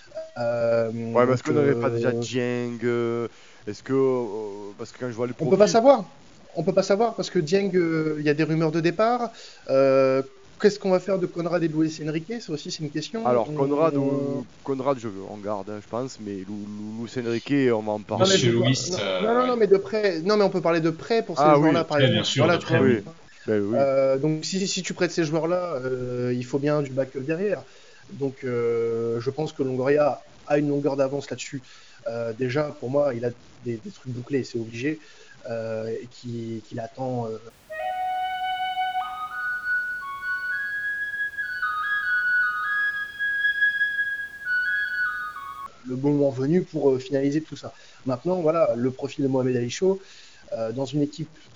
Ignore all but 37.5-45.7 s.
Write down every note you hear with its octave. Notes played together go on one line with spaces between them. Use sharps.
D#5
F#5
D#6
F#6
F#6
C#6
F#6
G#6
F#6
D#6
G#6
F#6
F#6
D#6
G#6
G#6
F#6
G#6
F#6
D#6
C#6